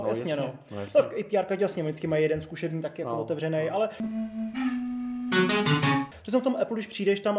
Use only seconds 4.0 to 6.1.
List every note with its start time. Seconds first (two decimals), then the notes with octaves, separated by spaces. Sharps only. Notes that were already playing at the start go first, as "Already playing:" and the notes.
Already playing: A3
4.54 C4
4.66 B3
5.32 F#3
5.49 G#3
5.66 D3
5.83 C#3